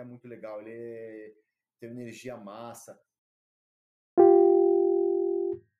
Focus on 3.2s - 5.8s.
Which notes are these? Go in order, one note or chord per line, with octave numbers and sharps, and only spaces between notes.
F4 G4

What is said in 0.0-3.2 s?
é muito legal, ele é, tem energia massa.